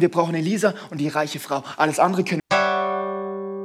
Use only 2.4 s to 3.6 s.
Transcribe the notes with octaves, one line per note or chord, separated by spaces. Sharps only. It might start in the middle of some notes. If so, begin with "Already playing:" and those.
G3 C#5 E5 F#5